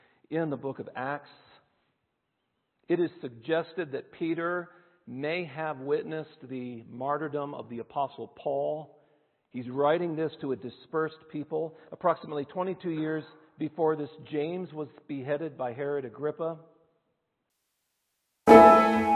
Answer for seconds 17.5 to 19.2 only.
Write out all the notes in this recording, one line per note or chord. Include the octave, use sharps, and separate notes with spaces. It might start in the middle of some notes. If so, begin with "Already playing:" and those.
A3 E4 A4 G#5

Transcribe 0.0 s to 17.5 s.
in the book of Acts. It is suggested that Peter may have witnessed the martyrdom of the Apostle Paul. He's writing this to a dispersed people. Approximately 22 years before this, James was beheaded by Herod Agrippa.